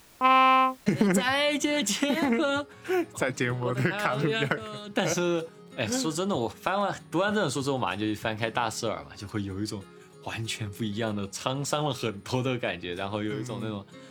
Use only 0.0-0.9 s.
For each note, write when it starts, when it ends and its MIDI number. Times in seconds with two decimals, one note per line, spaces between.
0.22 0.68 60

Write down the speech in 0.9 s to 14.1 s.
再见杰克，再见，我的卡路亚克。但是，哎，说真的，我翻完读完这本书之后，马上就翻开大瑟尔嘛，就会有一种完全不一样的，沧桑了很多的感觉，然后有一种那种